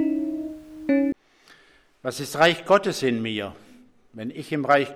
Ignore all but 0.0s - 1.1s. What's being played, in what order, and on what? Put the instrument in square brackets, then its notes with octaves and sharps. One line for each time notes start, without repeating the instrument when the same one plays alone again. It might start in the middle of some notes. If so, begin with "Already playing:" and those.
Already playing: [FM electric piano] C#4 D#4 E4
C#4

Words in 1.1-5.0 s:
Was ist Reich Gottes in mir? Wenn ich im Reich